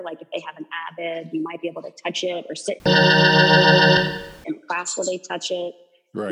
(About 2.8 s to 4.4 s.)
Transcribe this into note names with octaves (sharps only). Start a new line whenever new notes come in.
D#3 F#3 A#5 F#6 G6 A6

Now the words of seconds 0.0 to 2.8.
Like if they have an Avid, you might be able to touch it or sit